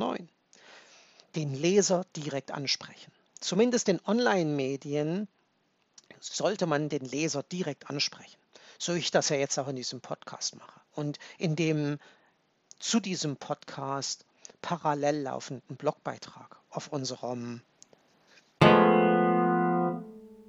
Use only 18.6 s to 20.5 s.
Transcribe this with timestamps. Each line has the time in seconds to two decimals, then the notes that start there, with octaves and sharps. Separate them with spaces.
18.61 F3 G#3 A3 B3